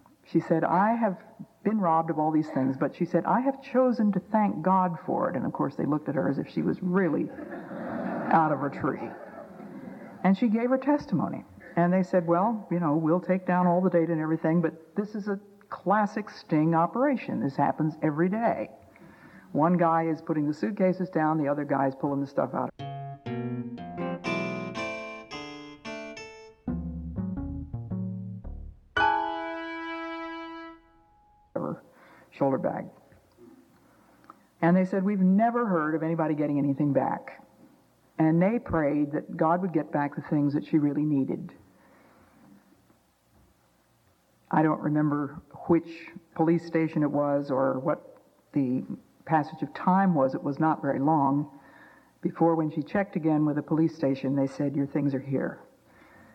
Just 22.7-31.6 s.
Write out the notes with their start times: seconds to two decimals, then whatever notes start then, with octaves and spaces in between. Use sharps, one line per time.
22.79 C#3
23.26 B2 A#3
23.78 F2
23.98 F3 G3 C4
24.24 B1 E3 G#3 E4 A5 D6
24.75 A3 C4 E4 D5
25.31 D3 G#4
25.85 A3 D4
26.17 A4
26.68 D2 E3 F3 B3
27.16 G#2 F#3 G#3
27.37 F#1 D#2 B2 C#4
27.73 A#2
27.91 A2 F#3
28.44 D1
28.97 E4 G#4 G#5 A5 F#6